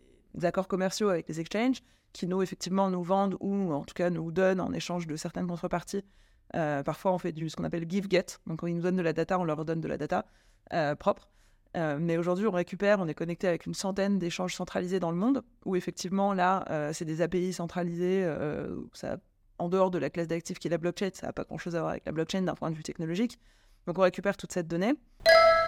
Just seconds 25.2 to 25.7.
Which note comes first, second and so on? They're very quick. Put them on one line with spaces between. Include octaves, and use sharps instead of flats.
E5 G#6 F5 E6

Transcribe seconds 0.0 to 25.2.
accords commerciaux avec les exchanges qui, nous, effectivement, nous vendent ou en tout cas nous donnent en échange de certaines contreparties. parfois, on fait du, ce qu'on appelle give-get. Donc, quand ils nous donnent de la data, on leur donne de la data propre. Euh, mais aujourd'hui, on récupère, on est connecté avec une centaine d'échanges centralisés dans le monde, où effectivement, là, euh, c'est des API centralisés, euh, en dehors de la classe d'actifs qui est la blockchain, ça n'a pas grand-chose à voir avec la blockchain d'un point de vue technologique. Donc on récupère toute cette donnée,